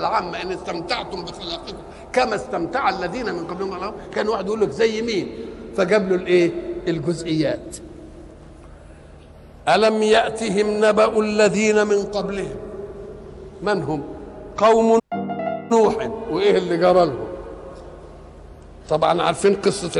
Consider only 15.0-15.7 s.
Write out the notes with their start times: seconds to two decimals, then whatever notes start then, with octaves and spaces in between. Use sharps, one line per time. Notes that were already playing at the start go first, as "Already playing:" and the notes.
15.12 G2 D#3 G3 B3 F5
15.29 F5
15.39 E5
15.46 F5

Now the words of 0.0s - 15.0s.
العامة إن استمتعتم بخلاقكم كما استمتع الذين من قبلهم كان واحد يقول لك زي مين؟ فجاب له الإيه؟ الجزئيات. ألم يأتهم نبأ الذين من قبلهم؟ من هم؟ قوم